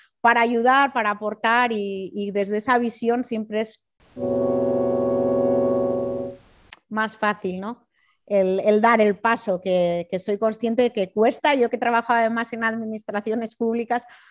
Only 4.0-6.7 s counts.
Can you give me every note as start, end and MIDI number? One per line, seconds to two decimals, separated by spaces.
4.18 6.31 41
4.18 6.31 45
4.18 6.31 48
4.18 6.31 59
4.18 6.31 66
4.18 6.31 73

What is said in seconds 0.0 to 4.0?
para ayudar, para aportar y, desde esa visión siempre es